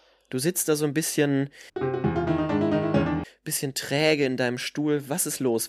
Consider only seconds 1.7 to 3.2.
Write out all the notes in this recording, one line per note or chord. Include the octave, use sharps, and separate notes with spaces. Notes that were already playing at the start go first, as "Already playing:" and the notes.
F#4
C3 G4
F#4
E2 F#4
F4
D#3 E4
D#4
G#2 D4
E4
D#3 D#4
E4
E2 C#4
D4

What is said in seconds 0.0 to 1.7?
Du sitzt da so ein bisschen,